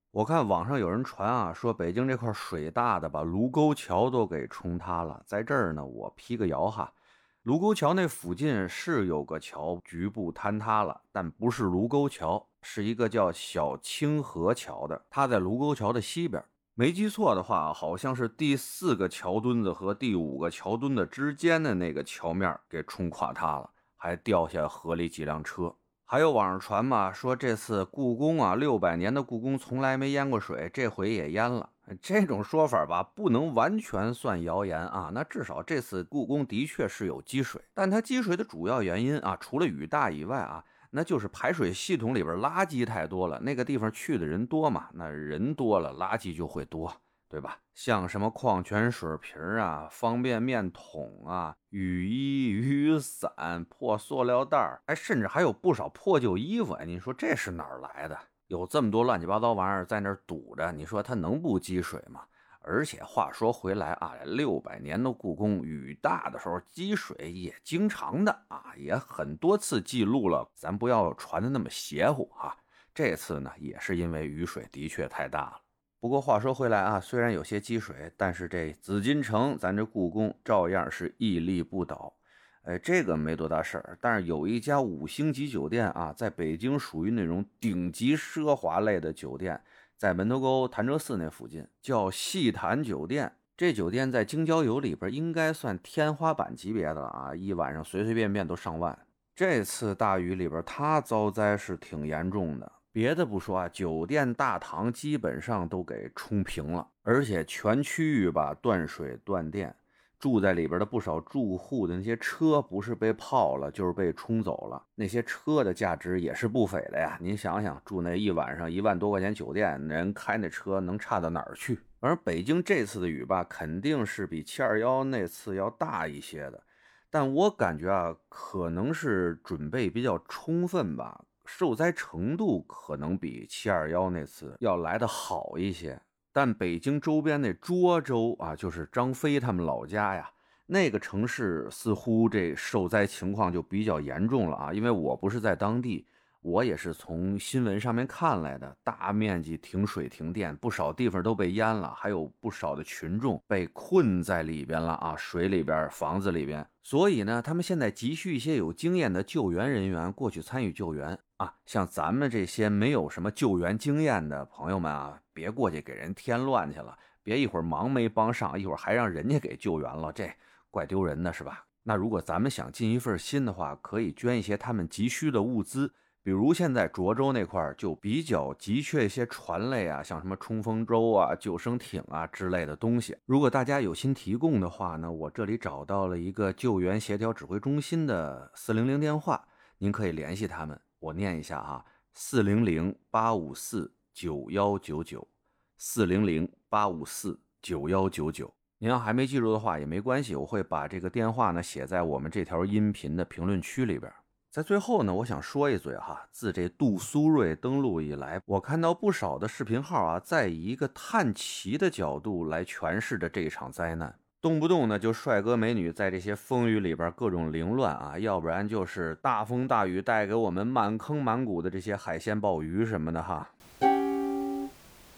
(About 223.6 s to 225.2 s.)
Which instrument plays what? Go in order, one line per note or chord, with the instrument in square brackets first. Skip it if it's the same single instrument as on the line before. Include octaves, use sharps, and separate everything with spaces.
[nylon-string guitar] C#4 G4 F#5 G5